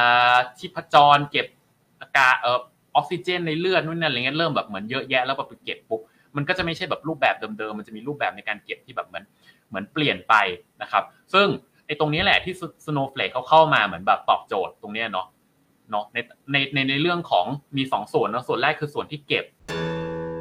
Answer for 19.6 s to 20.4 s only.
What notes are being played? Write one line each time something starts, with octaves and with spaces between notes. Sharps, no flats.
E2 C#5 A5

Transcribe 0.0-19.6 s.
ชีพจร เก็บอากาศเอ่อออกซิเจนในเลือดนู่นนั่นอะไรเงี้ยเริ่มแบบเหมือนเยอะแยะแล้วแบบไปเก็บปุ๊บมันก็จะไม่ใช่แบบรูปแบบเดิมๆมันจะมีรูปแบบในการเก็บที่แบบเหมือนเหมือนเปลี่ยนไปนะครับ ซึ่งไอ้ตรงนี้แหละที่ Snowflake เขาเข้ามาเหมือนแบบตอบโจทย์ตรงนี้เนาะ เนาะในในในในเรื่องของ มี 2 ส่วนนะส่วนแรกคือส่วนที่เก็บ